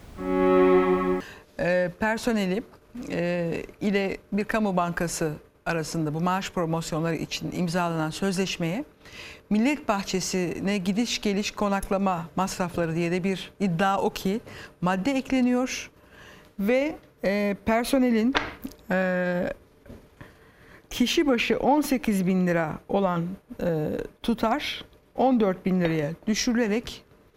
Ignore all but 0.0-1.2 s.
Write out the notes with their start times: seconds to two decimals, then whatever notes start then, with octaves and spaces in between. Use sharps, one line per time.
0.21 F#3 C#4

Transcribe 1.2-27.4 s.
e, personeli e, ile bir kamu bankası arasında bu maaş promosyonları için imzalanan sözleşmeye Millet Bahçesi'ne gidiş geliş konaklama masrafları diye de bir iddia o ki madde ekleniyor ve e, personelin e, kişi başı 18 bin lira olan e, tutar 14 bin liraya düşürülerek